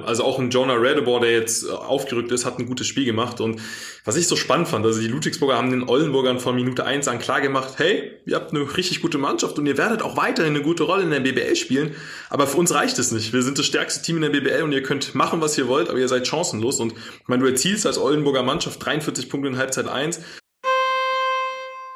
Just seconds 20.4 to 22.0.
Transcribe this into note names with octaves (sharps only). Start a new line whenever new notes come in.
C5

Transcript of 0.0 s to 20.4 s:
Also auch ein Jonah Redebor, der jetzt äh, aufgerückt ist, hat ein gutes Spiel gemacht. Und was ich so spannend fand, also die Ludwigsburger haben den Oldenburgern von Minute 1 an klar gemacht, hey, ihr habt eine richtig gute Mannschaft und ihr werdet auch weiterhin eine gute Rolle in der BBL spielen. Aber für uns reicht es nicht. Wir sind das stärkste Team in der BBL und ihr könnt machen, was ihr wollt, aber ihr seid chancenlos. Und ich meine, du erzielst als Oldenburger Mannschaft 43 Punkte in Halbzeit 1,